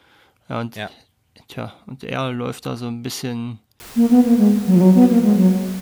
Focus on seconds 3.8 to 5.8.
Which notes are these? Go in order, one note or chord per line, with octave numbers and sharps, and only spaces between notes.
A#3
B3
A#3
G#3
F#3
F3
F#3
B3
A#3
G#3
F#3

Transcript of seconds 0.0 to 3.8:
Ja, und, ja. tja, und er läuft da so ein bisschen